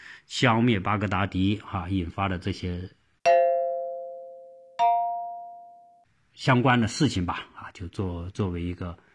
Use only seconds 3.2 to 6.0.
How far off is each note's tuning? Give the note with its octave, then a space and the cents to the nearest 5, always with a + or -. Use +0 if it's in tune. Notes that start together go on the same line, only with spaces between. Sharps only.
C5 +5 F5 -40
F5 +0 A#5 +15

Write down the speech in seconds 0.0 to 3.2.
消灭巴格达迪，哈，引发的这些